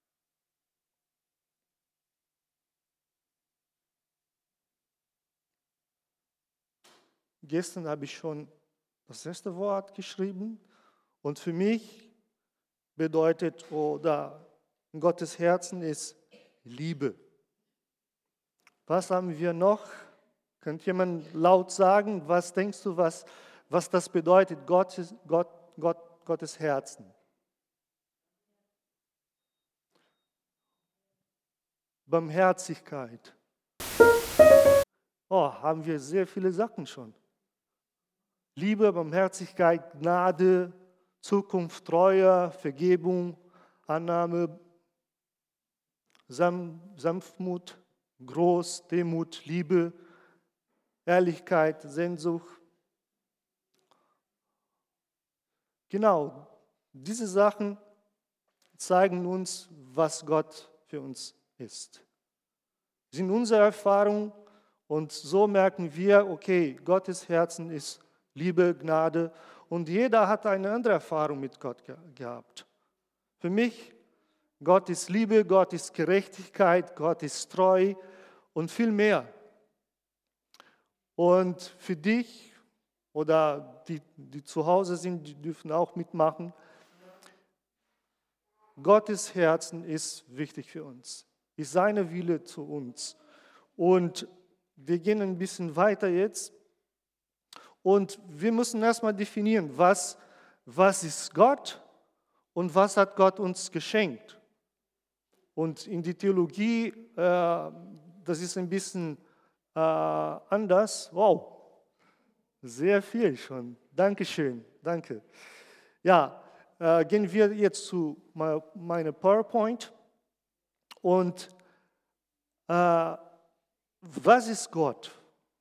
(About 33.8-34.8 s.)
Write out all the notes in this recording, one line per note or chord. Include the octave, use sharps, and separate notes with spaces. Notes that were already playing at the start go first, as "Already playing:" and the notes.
A#4
D#5
C#5
C#5